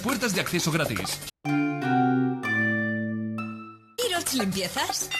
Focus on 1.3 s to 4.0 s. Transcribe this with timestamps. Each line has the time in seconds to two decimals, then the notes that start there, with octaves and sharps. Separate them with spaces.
1.45 D3 F4 G5
1.82 C3 F#4 G4 A#4
2.43 A2 D5 D6
3.38 E6